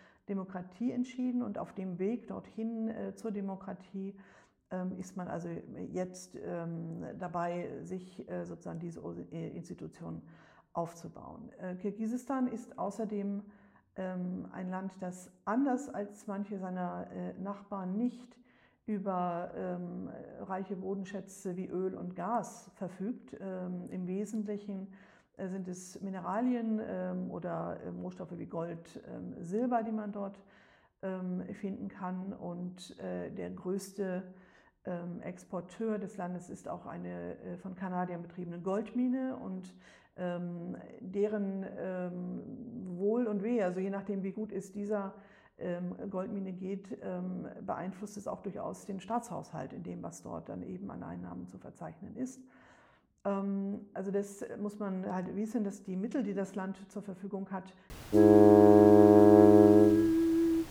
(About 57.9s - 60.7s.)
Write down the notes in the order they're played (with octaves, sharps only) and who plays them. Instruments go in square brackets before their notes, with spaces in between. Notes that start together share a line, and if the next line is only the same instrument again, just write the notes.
[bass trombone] G#2 [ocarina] E4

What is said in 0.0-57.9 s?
Demokratie entschieden und auf dem Weg dorthin zur Demokratie ähm, ist man also jetzt ähm, dabei, sich äh, sozusagen diese äh, Institutionen aufzubauen. Äh, Kirgisistan ist außerdem ähm, ein Land, das anders als manche seiner Nachbarn nicht über reiche Bodenschätze wie Öl und Gas verfügt. Im Wesentlichen sind es Mineralien oder Rohstoffe wie Gold, Silber, die man dort finden kann. Und der größte ähm, Exporteur des Landes ist auch eine äh, von Kanadiern betriebene Goldmine und ähm, deren ähm, Wohl und Weh, also je nachdem, wie gut es dieser Goldmine geht, beeinflusst es auch durchaus den Staatshaushalt in dem, was dort dann eben an Einnahmen zu verzeichnen ist. Also das muss man halt wissen, dass die Mittel, die das Land zur Verfügung hat,